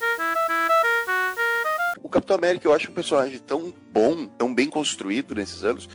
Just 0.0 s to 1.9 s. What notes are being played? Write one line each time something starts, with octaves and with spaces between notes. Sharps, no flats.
A#4
E4
E5
E4
E5
A#4
F#4
A#4
D#5
F5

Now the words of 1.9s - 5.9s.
O Capitão América eu acho um personagem tão bom, tão bem construído nesses anos.